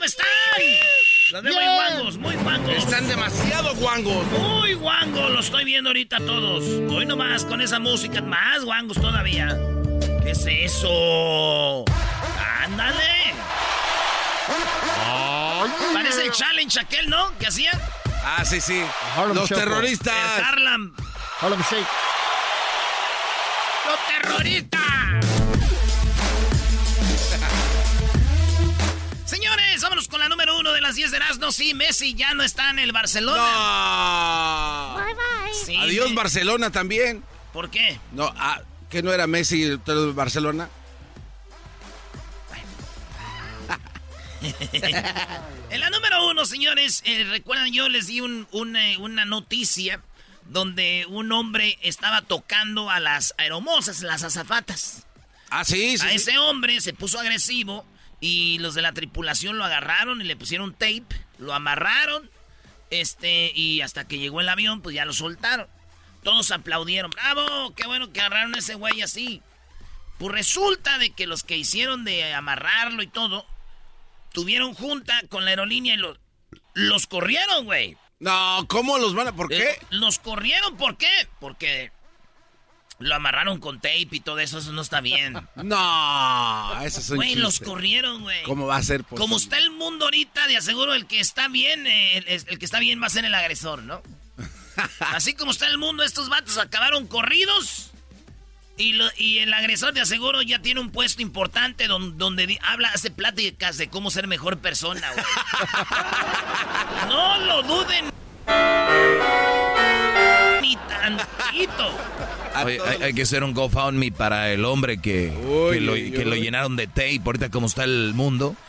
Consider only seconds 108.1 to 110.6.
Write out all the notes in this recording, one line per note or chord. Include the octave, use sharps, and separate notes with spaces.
G#3 A3 D4 F4 E5
C3 D#3
C#4 F#4 B4
A#3 F#4 A4
G3 F5